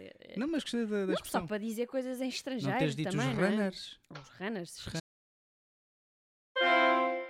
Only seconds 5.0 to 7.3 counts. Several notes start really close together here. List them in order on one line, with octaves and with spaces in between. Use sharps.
C5 F4 C4 E4